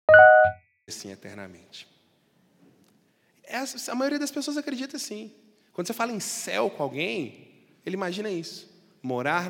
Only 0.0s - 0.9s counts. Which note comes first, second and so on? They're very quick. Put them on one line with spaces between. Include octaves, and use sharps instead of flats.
D#5 F#6 F#5